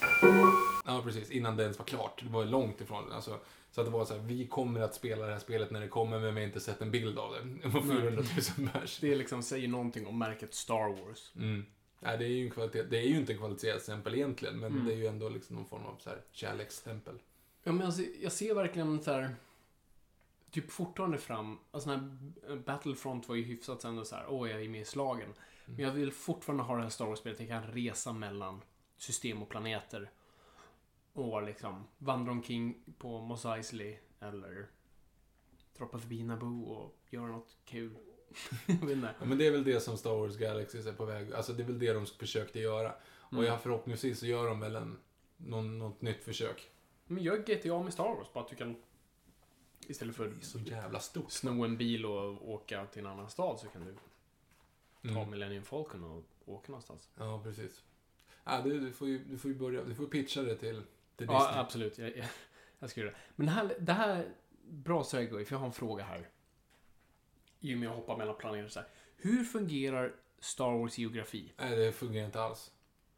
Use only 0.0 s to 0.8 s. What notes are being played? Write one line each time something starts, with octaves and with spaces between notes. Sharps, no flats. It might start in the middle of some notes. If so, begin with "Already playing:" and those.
F6 D7
G3 F#4 A#4
C#6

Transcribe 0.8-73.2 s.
Ja, precis. Innan det ens var klart. Det var långt ifrån. Alltså, så att det var så här, vi kommer att spela det här spelet när det kommer, men vi har inte sett en bild av det. Det var 400 000 pers. Det liksom säger någonting om märket Star Wars. Mm. Nej, det är ju en kvalitet. Det är ju inte en kvalitetsstämpel egentligen, men Mm. det är ju ändå liksom någon form av så här kärleksstämpel. Ja, men alltså, jag ser verkligen så här typ fortfarande fram, alltså när Battlefront var ju hyfsat sen och så här, åh jag är med i slagen. Men jag vill fortfarande ha det här Star Wars-spelet, jag kan resa mellan system och planeter. Och liksom vandra omkring på Mos Eisley eller droppa förbi Naboo och göra något kul. Jag vet inte. Ja, men det är väl det som Star Wars Galaxies är på väg. Alltså det är väl det de försökte göra. Och Mm. jag förhoppningsvis så gör de väl en, någon, något nytt försök. Men gör GTA med Star Wars, bara att du kan... Istället för så jävla stort. sno en bil och åka till en annan stad så kan du ta Mm. Millennium Falcon och åka någonstans. Ja, precis. Ja, du, du, får ju, du får ju börja, du får pitcha det till, till Ja, Disney. absolut. Jag, jag, jag ska göra det. Men det här, det här... Bra segway, för jag har en fråga här. I och med att hoppa mellan planeter så här. Hur fungerar Star Wars geografi? Nej, det fungerar inte alls.